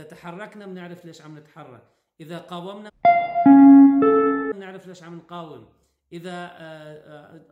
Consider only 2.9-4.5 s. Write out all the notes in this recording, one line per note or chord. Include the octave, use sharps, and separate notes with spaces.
F5
C#4
A4